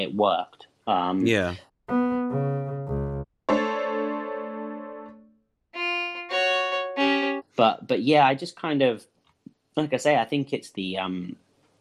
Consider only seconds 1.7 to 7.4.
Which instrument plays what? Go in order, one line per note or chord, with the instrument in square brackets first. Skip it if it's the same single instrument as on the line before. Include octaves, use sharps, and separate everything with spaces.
[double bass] B3
C#3
C#2
[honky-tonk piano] A3 D4 A4 C5 C#5
[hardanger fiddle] F4
F#4 C#5
C#4 G4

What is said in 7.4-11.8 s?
But but yeah, I just kind of like I say, I think it's the um,